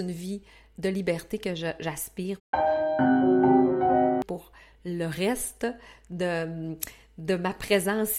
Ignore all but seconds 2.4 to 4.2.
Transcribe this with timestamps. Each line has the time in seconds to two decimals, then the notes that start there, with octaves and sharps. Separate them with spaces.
2.53 D#4 G5 G6
2.76 D#4
2.99 C3 F#5 F#6
3.21 F#3
3.43 C3 G4 G5
3.66 C4
3.81 F#5
3.89 C4 D#5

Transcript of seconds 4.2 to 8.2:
pour le reste de, de ma présence